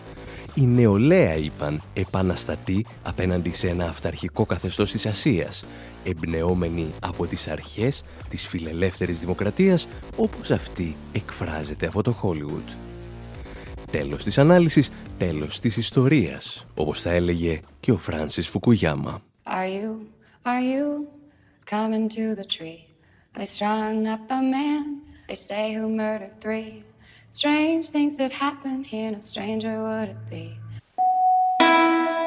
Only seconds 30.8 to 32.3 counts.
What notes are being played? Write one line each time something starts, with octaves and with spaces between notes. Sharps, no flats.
F#5
E4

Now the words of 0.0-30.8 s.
η νεολαία είπαν επαναστατή απέναντι σε ένα αυταρχικό καθεστώς της Ασίας, εμπνεόμενοι από τις αρχές της φιλελεύθερης δημοκρατίας όπως αυτή εκφράζεται από το Χόλιγουτ. Τέλος της ανάλυσης, τέλος της ιστορίας, όπως θα έλεγε και ο Φράνσις Φουκουγιάμα. Are you, are you coming to the tree? They strung up a man, they say who murdered three. Strange things that happen here, no stranger would it be